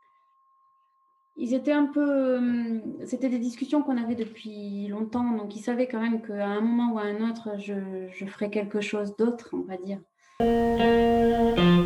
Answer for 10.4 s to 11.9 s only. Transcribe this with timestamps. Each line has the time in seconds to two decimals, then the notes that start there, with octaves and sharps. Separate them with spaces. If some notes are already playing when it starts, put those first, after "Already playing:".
Already playing: A#3
10.80 A#3
11.58 F3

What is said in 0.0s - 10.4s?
Ils étaient un peu. Euh, c'était des discussions qu'on avait depuis longtemps, donc ils savaient quand même qu'à un moment ou à un autre, je, je ferais quelque chose d'autre, on va dire.